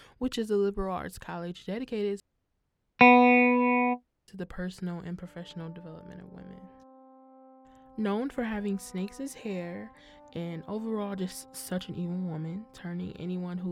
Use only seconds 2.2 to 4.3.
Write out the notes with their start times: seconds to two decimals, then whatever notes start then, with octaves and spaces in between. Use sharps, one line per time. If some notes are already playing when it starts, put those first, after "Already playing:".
3.01 B3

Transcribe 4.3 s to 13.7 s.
to the personal and professional development of women. Known for having snakes as hair and overall just such an evil woman, turning anyone who